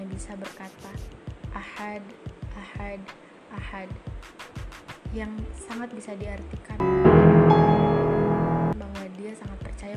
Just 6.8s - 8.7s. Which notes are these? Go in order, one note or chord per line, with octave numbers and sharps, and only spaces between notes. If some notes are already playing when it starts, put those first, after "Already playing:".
Already playing: C#2 F#3 B5
E1 E2 D#3 G#3
G#5